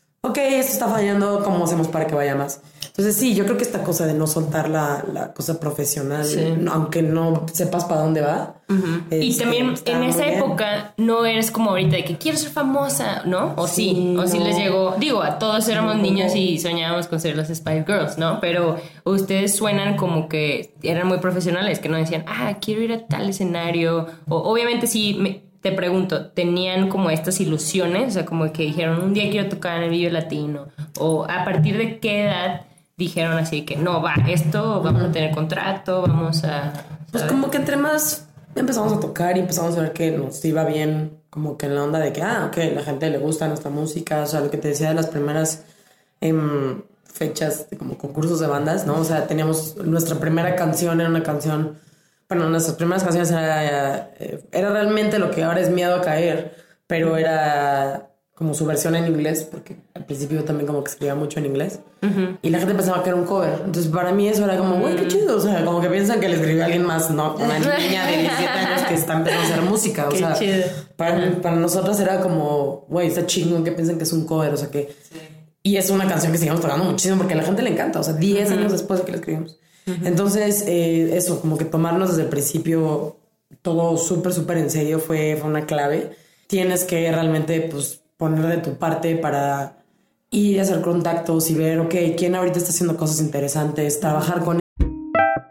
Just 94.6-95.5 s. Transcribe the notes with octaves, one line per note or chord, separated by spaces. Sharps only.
C#4 D#4
E5 G5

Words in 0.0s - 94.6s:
ok, esto está fallando, ¿cómo hacemos para que vaya más? Entonces sí, yo creo que esta cosa de no soltar la, la cosa profesional, no- aunque no sepas para dónde va. Y este, también en esa bien. época no eres como ahorita de que quiero ser famosa, ¿no? O sí, Sí, o sí no. les llegó. Digo, a todos éramos no. niños y soñábamos con ser las Spice Girls, ¿no? Pero ustedes suenan como que eran muy profesionales, que no decían, ah, quiero ir a tal escenario. O obviamente sí, me- te pregunto, ¿tenían como estas ilusiones? O sea, como que dijeron, un día quiero tocar en el video latino. O a partir de qué edad dijeron así que no, va, esto, vamos a tener contrato, vamos a... Pues ¿sabes? como que entre más empezamos a tocar y empezamos a ver que nos iba bien, como que en la onda de que, ah, ok, la gente le gusta nuestra música, o sea, lo que te decía de las primeras em, fechas, de como concursos de bandas, ¿no? O sea, teníamos nuestra primera canción, era una canción, bueno, nuestras primeras canciones era, eh, era realmente lo que ahora es Miedo a Caer, pero era como su versión en inglés, porque al principio también como que escribía mucho en inglés, y la gente pensaba que era un cover. Entonces para mí eso era como, güey, qué chido, o sea, como que piensan que le escribió a alguien más, no, una niña de 17 años que está empezando a hacer música, o Qué sea, chido. para, para nosotros era como, güey, está chingón que piensen que es un cover, o sea que... Y es una canción que seguimos tocando muchísimo porque a la gente le encanta, o sea, 10 años después de que la escribimos. Entonces, eh, eso, como que tomarnos desde el principio todo súper, súper en serio fue, fue una clave. Tienes que realmente, pues, poner de tu parte para ir a hacer contactos y ver, ok, quién ahorita está haciendo cosas interesantes, trabajar con